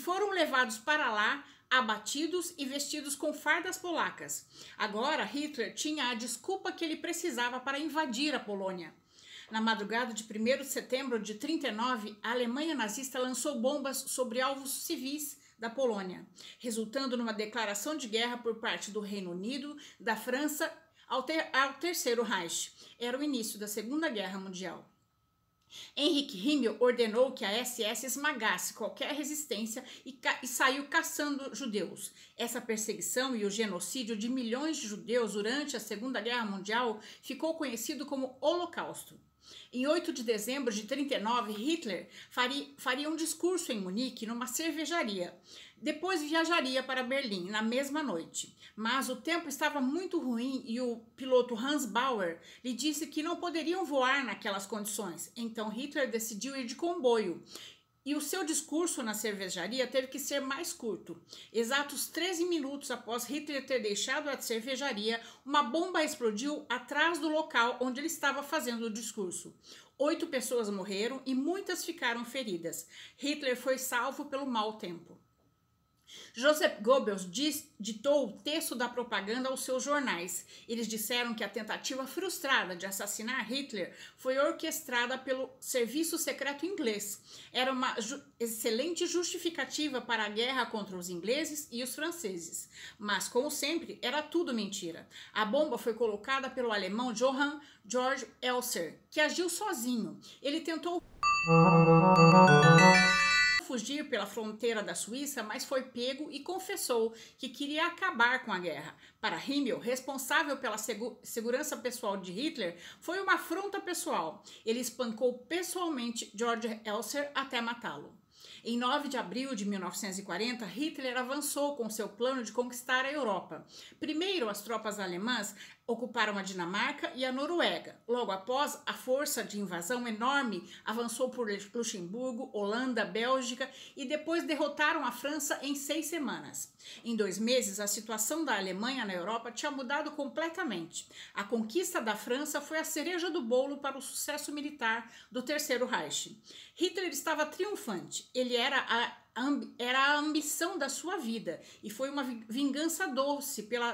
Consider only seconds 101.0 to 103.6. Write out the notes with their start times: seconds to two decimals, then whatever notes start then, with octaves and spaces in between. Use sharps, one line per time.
101.23 D6
101.46 E3
101.64 F#3
101.70 E3
101.85 E3
102.01 F#3
102.16 E3 D6
102.32 F#3 D6
102.48 D3 F#6
102.63 E3 A6
102.78 F#3 B6 E7
102.94 A6 D7
103.10 B6
103.20 A6
103.31 B6